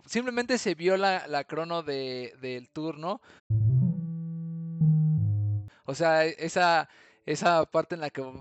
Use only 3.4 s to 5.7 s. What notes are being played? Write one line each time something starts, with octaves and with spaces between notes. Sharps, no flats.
A2
A2
C3
F#3
E3
D#3
G#2